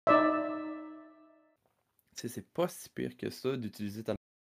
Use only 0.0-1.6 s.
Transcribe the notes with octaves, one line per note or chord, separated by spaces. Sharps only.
D#4 D5 E5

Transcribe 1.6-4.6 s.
c'est pas si pire que ça d'utiliser ta